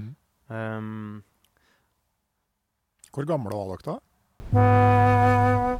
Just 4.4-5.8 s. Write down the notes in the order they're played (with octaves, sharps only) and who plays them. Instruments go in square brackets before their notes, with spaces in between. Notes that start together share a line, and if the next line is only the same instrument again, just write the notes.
[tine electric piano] G#2 [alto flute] B3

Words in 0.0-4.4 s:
Um, Hvor gamle var dere da?